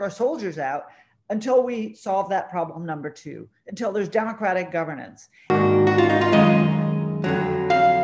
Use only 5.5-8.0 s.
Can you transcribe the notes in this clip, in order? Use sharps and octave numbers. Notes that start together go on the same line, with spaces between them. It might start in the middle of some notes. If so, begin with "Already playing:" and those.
Already playing: G#2 D#3 A#3 D4 F#4
F#4
F4
D#4
F4
F#2 D#3 G#3 D#5
F2 D3 F#3
F5